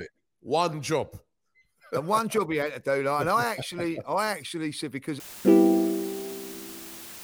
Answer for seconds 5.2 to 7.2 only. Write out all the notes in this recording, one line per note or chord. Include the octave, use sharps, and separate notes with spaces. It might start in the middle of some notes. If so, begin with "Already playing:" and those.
G3 B3 C4 E4 G4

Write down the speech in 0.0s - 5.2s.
it. One job. And one job he had to do, like, and I actually, I actually said because